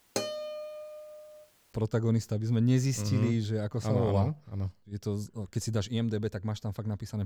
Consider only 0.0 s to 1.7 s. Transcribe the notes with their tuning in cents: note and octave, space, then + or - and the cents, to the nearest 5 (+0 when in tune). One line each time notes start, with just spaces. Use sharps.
D#5 -40